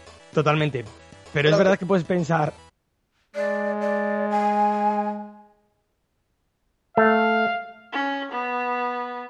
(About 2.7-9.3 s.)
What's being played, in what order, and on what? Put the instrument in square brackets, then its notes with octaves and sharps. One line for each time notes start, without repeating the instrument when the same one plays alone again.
[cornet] G#3 [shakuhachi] D5
[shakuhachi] D5
G#5
[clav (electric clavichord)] A3 [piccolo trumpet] F5
[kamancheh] C#4
B3